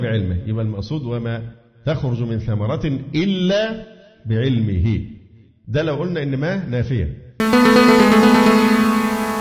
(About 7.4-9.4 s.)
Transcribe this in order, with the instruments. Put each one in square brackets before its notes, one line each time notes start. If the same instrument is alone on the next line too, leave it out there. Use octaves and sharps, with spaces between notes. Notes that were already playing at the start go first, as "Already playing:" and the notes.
Already playing: [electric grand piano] A3
B3
A3
B3
A3
G#3
A3
B3
A3
A3